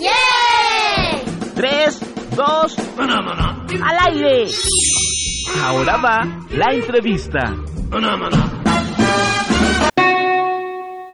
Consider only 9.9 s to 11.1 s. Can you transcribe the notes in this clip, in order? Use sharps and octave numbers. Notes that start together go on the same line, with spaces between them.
F#4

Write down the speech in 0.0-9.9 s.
¡Yeah! Tres, dos, al aire. Ahora va la entrevista.